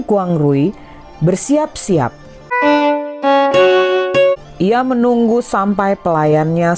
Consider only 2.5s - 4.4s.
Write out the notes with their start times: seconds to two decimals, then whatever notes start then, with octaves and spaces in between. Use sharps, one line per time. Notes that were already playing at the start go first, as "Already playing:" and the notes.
Already playing: B4
2.63 D4
3.24 C#4
3.54 F#4 C#5
4.14 C#5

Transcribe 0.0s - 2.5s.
Kuang Rui bersiap-siap.